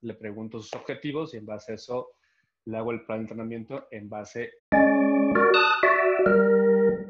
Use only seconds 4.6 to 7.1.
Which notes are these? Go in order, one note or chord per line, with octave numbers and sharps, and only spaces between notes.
G#3 C#4 D5
F#4 A#4 D5
A5 D#6 F#6
F#4 D5 E5
G3 A#4